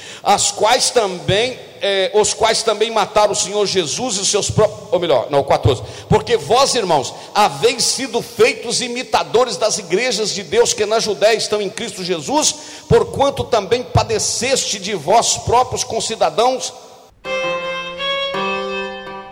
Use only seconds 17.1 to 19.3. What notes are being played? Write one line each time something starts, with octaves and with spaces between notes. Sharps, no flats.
G3 C5
F3
C5
C#5
G3 C5
G3